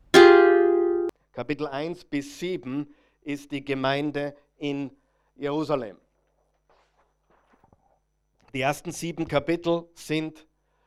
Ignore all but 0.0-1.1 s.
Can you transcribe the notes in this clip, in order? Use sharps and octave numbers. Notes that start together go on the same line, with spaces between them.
F4 G4 G#4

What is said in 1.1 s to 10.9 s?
Kapitel 1 bis 7 ist die Gemeinde in Jerusalem. Die ersten sieben Kapitel sind